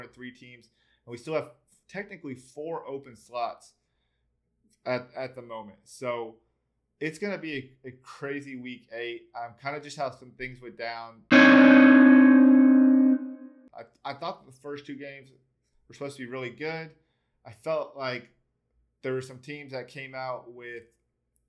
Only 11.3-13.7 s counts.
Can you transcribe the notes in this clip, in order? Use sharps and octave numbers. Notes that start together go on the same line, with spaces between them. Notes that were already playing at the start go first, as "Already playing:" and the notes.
C4 D4 D#4 C#5